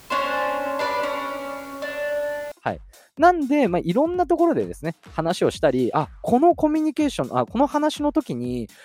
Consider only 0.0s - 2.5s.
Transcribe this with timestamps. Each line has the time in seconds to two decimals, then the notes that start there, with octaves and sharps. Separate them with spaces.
0.10 C#4 D4 C5
0.79 D4 B4 D5
1.03 C#4
1.82 D4